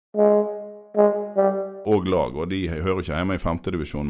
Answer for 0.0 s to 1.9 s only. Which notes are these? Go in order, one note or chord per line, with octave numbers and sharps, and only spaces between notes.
G#3
G#3
G3